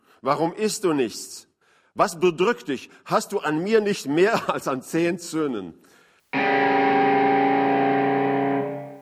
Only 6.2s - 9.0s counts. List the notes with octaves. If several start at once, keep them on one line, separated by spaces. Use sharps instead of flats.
C#3 G3